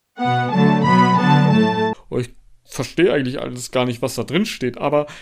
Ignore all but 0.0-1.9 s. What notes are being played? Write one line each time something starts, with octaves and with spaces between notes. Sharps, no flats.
B2 B3 F#5
D3 F#3 A3 A5
B2 F#3 B3 B5
D3 F#3 B3 A5
A2 A3 A5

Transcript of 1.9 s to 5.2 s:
oh, ich verstehe eigentlich alles gar nicht, was da drin steht, aber